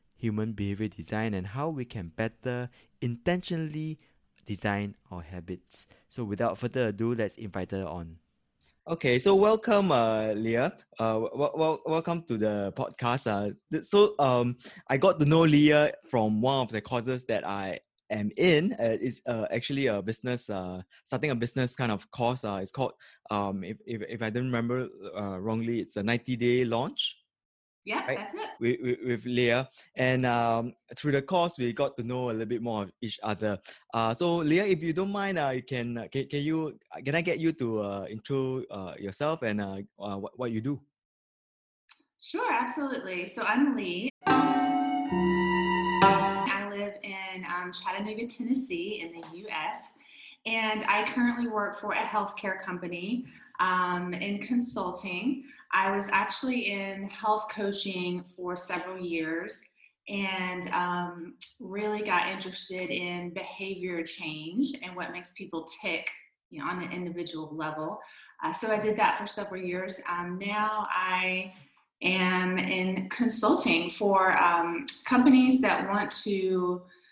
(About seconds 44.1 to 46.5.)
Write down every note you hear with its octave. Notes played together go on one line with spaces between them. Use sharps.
C4 C#4 D#4 G4 F#5 A5
D2 F#3 F4 A#5 B5
G3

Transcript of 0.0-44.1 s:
human behavior design and how we can better intentionally design our habits. So, without further ado, let's invite her on. Okay, so welcome, uh, Leah. Uh, w- w- welcome to the podcast. Uh, th- so, um, I got to know Leah from one of the courses that I am in. Uh, it's uh, actually a business, uh, starting a business kind of course. Uh, it's called, um, if, if, if I don't remember uh, wrongly, it's a 90 day launch. Yeah, right? that's it. With, with, with Leah. And um, through the course, we got to know a little bit more of each other. Uh, so, Leah, if you don't mind, uh, you can, uh, can, can you can I get you to uh, intro uh, yourself and uh, uh, what, what you do? Sure, absolutely. So, I'm Leigh.